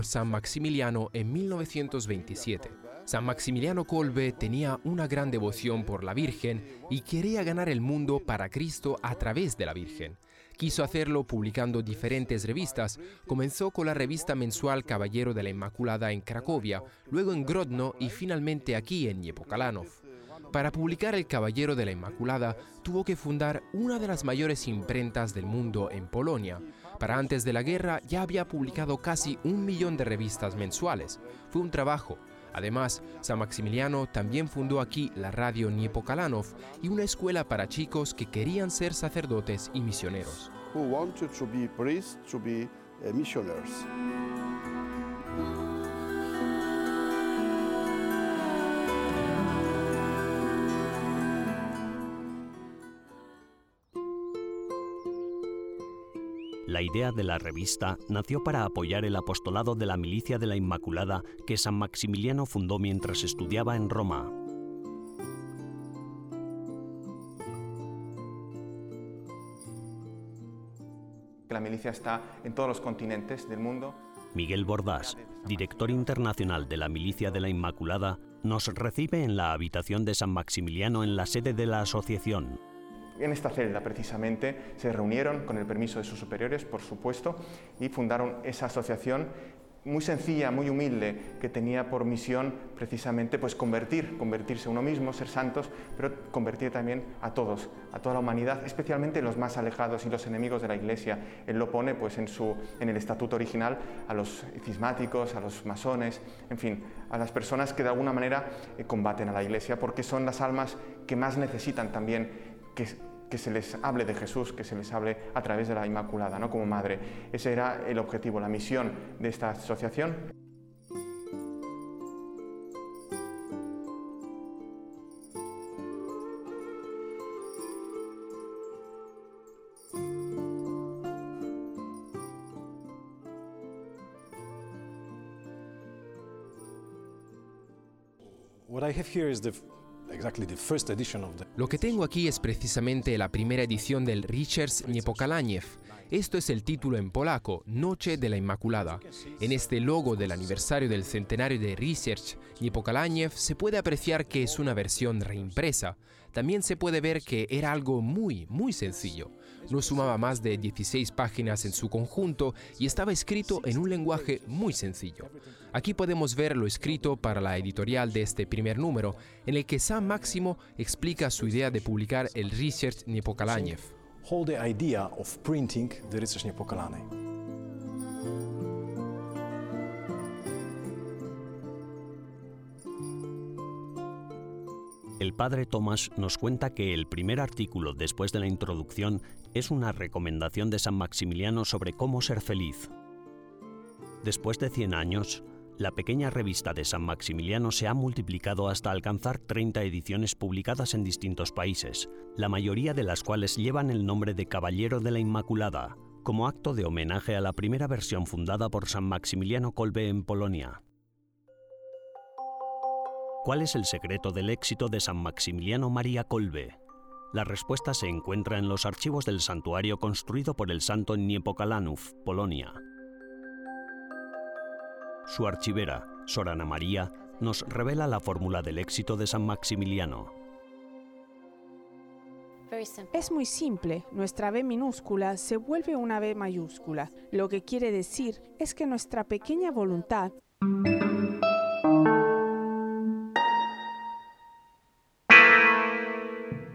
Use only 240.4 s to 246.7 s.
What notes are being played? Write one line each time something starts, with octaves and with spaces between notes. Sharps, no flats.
G3
G#2 D4 E4 E7
G3 G#3 D4
E5
D#3
A3
A#5
A3 A#3 E4 B4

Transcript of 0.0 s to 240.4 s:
San Maximiliano en 1927. San Maximiliano Kolbe tenía una gran devoción por la Virgen y quería ganar el mundo para Cristo a través de la Virgen. Quiso hacerlo publicando diferentes revistas. Comenzó con la revista mensual Caballero de la Inmaculada en Cracovia, luego en Grodno y finalmente aquí en Niepokalanov. Para publicar El Caballero de la Inmaculada, tuvo que fundar una de las mayores imprentas del mundo en Polonia. Para antes de la guerra ya había publicado casi un millón de revistas mensuales. Fue un trabajo, Además, San Maximiliano también fundó aquí la radio Niepokalanov y una escuela para chicos que querían ser sacerdotes y misioneros. La idea de la revista nació para apoyar el apostolado de la Milicia de la Inmaculada que San Maximiliano fundó mientras estudiaba en Roma. La milicia está en todos los continentes del mundo. Miguel Bordás, director internacional de la Milicia de la Inmaculada, nos recibe en la habitación de San Maximiliano en la sede de la asociación. En esta celda, precisamente, se reunieron con el permiso de sus superiores, por supuesto, y fundaron esa asociación muy sencilla, muy humilde, que tenía por misión precisamente pues convertir, convertirse uno mismo, ser santos, pero convertir también a todos, a toda la humanidad, especialmente los más alejados y los enemigos de la Iglesia. Él lo pone pues en su en el estatuto original a los cismáticos, a los masones, en fin, a las personas que de alguna manera eh, combaten a la Iglesia porque son las almas que más necesitan también que que se les hable de Jesús, que se les hable a través de la Inmaculada, ¿no? como madre. Ese era el objetivo, la misión de esta asociación. What I have here is the lo que tengo aquí es precisamente la primera edición del Richards Niepokalanyev. Esto es el título en polaco, Noche de la Inmaculada. En este logo del aniversario del centenario de Research Niepokalanyev se puede apreciar que es una versión reimpresa. También se puede ver que era algo muy, muy sencillo. No sumaba más de 16 páginas en su conjunto y estaba escrito en un lenguaje muy sencillo. Aquí podemos ver lo escrito para la editorial de este primer número, en el que San Máximo explica su idea de publicar el Research Niepokalanyev. El padre Tomás nos cuenta que el primer artículo después de la introducción es una recomendación de San Maximiliano sobre cómo ser feliz. Después de 100 años, la pequeña revista de San Maximiliano se ha multiplicado hasta alcanzar 30 ediciones publicadas en distintos países, la mayoría de las cuales llevan el nombre de Caballero de la Inmaculada, como acto de homenaje a la primera versión fundada por San Maximiliano Kolbe en Polonia. ¿Cuál es el secreto del éxito de San Maximiliano María Kolbe? La respuesta se encuentra en los archivos del santuario construido por el santo en Niepokalanów, Polonia. Su archivera, Sorana María, nos revela la fórmula del éxito de San Maximiliano. Es muy simple, nuestra B minúscula se vuelve una B mayúscula. Lo que quiere decir es que nuestra pequeña voluntad,